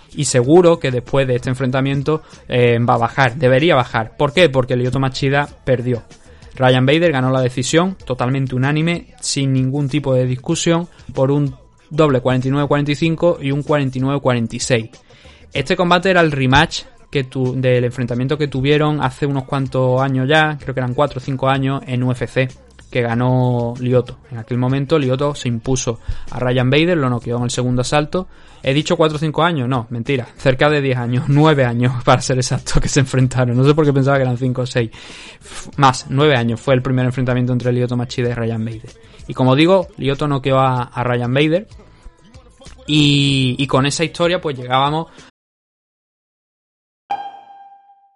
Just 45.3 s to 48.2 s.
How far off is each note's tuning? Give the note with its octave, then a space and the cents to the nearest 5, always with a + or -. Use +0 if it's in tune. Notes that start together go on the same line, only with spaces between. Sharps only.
G5 +25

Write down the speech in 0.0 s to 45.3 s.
Y seguro que después de este enfrentamiento eh, va a bajar, debería bajar. ¿Por qué? Porque Lyoto Machida perdió. Ryan Bader ganó la decisión totalmente unánime, sin ningún tipo de discusión, por un doble 49-45 y un 49-46. Este combate era el rematch que del enfrentamiento que tuvieron hace unos cuantos años ya, creo que eran 4 o 5 años, en UFC, que ganó Lioto. En aquel momento Lioto se impuso a Ryan Bader, lo noqueó en el segundo asalto. He dicho 4 o 5 años, no, mentira, cerca de 10 años, 9 años para ser exacto que se enfrentaron. No sé por qué pensaba que eran 5 o 6. Más, 9 años fue el primer enfrentamiento entre Lioto Machida y Ryan Bader. Y como digo, Lioto noqueó a, a Ryan Bader. Y, y con esa historia pues llegábamos